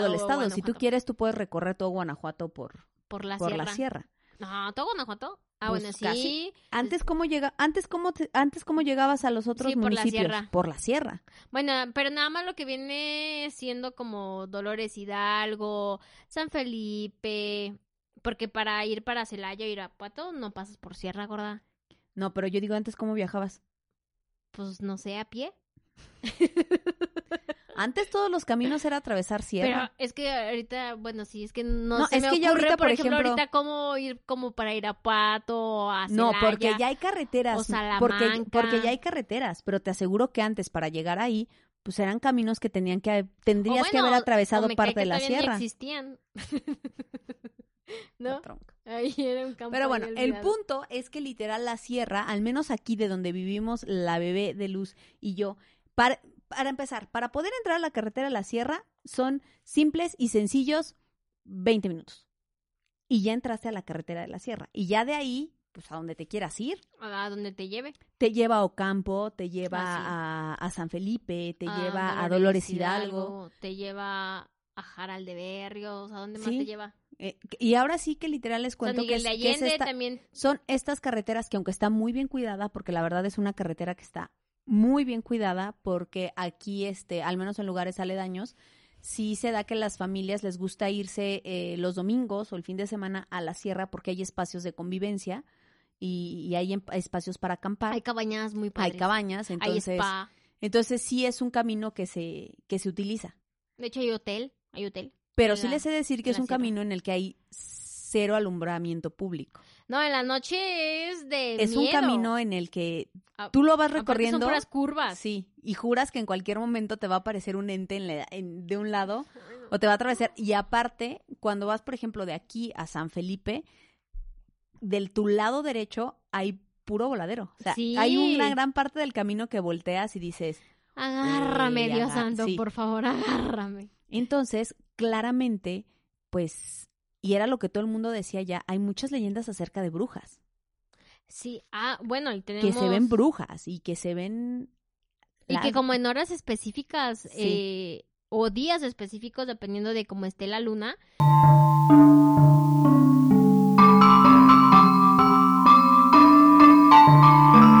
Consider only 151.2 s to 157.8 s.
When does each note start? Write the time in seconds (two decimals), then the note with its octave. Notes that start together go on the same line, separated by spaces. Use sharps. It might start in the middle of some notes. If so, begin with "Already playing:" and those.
Already playing: D3 A5 C6
151.43 D3
151.90 D4
152.37 D3
152.85 C4
153.31 G3
153.78 G3 B5 D6
154.01 C6 E6
154.25 C4 B5 D6
154.49 C6 E6
154.72 F#3 B5 D6
155.19 F#3 C6 E6
155.66 B3 B5 D6
156.13 D4 B5 D6
156.60 D4 B5 D6
156.91 A5 C6
157.07 D3
157.23 B5 D6
157.54 A3 D6
157.62 E6